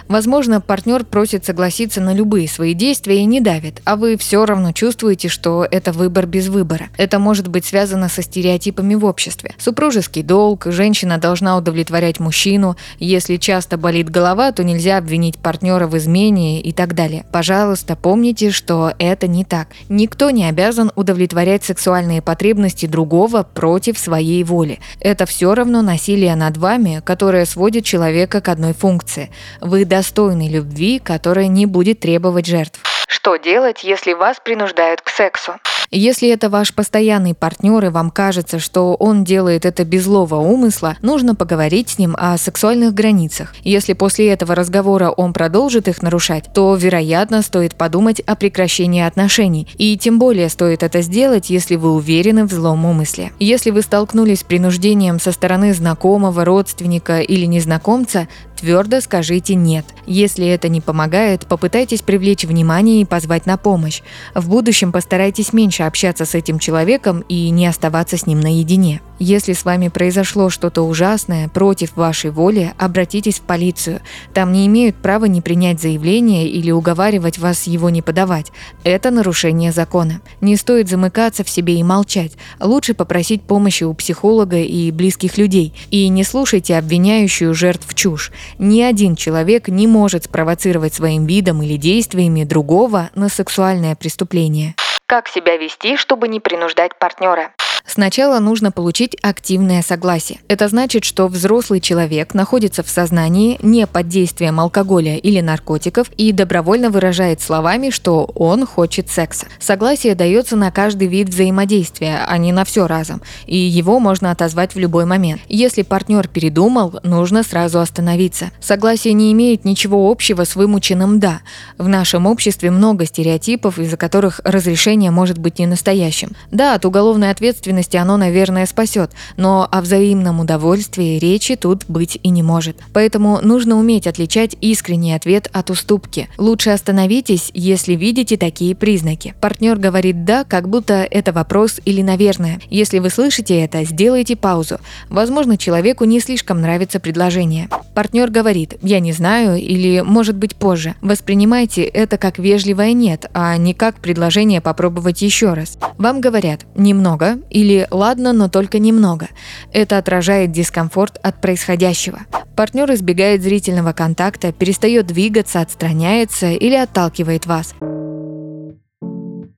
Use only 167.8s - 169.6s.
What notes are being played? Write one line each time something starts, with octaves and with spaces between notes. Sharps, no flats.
D#3 D#4 A4 C#5 D5
C#3 F3 F#3 A3 C#4 A4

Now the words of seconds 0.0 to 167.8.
Возможно, партнер просит согласиться на любые свои действия и не давит, а вы все равно чувствуете, что это выбор без выбора. Это может быть связано со стереотипами в обществе. Супружеский долг, женщина должна удовлетворять мужчину, если часто болит голова, то нельзя обвинить партнера в измене и так далее. Пожалуйста, помните, что это не так. Никто не обязан удовлетворять сексуальные потребности другого другого против своей воли. Это все равно насилие над вами, которое сводит человека к одной функции. Вы достойны любви, которая не будет требовать жертв. Что делать, если вас принуждают к сексу? Если это ваш постоянный партнер и вам кажется, что он делает это без злого умысла, нужно поговорить с ним о сексуальных границах. Если после этого разговора он продолжит их нарушать, то, вероятно, стоит подумать о прекращении отношений. И тем более стоит это сделать, если вы уверены в злом умысле. Если вы столкнулись с принуждением со стороны знакомого, родственника или незнакомца, Твердо скажите «нет». Если это не помогает, попытайтесь привлечь внимание и позвать на помощь. В будущем постарайтесь меньше общаться с этим человеком и не оставаться с ним наедине. Если с вами произошло что-то ужасное против вашей воли, обратитесь в полицию. Там не имеют права не принять заявление или уговаривать вас его не подавать. Это нарушение закона. Не стоит замыкаться в себе и молчать. Лучше попросить помощи у психолога и близких людей. И не слушайте обвиняющую жертв чушь. Ни один человек не может спровоцировать своим видом или действиями другого на сексуальное преступление. Как себя вести, чтобы не принуждать партнера? Сначала нужно получить активное согласие. Это значит, что взрослый человек находится в сознании не под действием алкоголя или наркотиков и добровольно выражает словами, что он хочет секса. Согласие дается на каждый вид взаимодействия, а не на все разом, и его можно отозвать в любой момент. Если партнер передумал, нужно сразу остановиться. Согласие не имеет ничего общего с вымученным «да». В нашем обществе много стереотипов, из-за которых разрешение может быть не настоящим. Да, от уголовной ответственности ответственности оно, наверное, спасет, но о взаимном удовольствии речи тут быть и не может. Поэтому нужно уметь отличать искренний ответ от уступки. Лучше остановитесь, если видите такие признаки. Партнер говорит «да», как будто это вопрос или «наверное». Если вы слышите это, сделайте паузу. Возможно, человеку не слишком нравится предложение. Партнер говорит «я не знаю» или «может быть позже». Воспринимайте это как вежливое «нет», а не как предложение попробовать еще раз. Вам говорят «немного» или «ладно, но только немного». Это отражает дискомфорт от происходящего. Партнер избегает зрительного контакта, перестает двигаться, отстраняется или отталкивает вас.